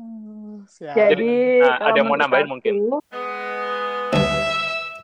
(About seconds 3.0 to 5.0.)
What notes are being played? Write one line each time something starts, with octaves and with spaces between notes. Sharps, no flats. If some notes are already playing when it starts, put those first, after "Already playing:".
G#3 B3
D2 G2 E5 E6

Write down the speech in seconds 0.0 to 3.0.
Siap. Jadi, nah, kalau ada yang mau nambahin aku, mungkin?